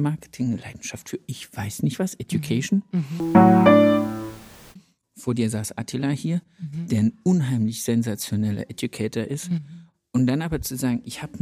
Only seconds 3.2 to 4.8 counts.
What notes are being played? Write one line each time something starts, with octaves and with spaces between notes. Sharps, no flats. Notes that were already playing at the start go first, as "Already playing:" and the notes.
Already playing: E3
A2 F#3 F#4
A2 D4 D5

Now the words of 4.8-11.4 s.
Vor dir saß Attila hier, der ein unheimlich sensationeller Educator ist. Und dann aber zu sagen, ich habe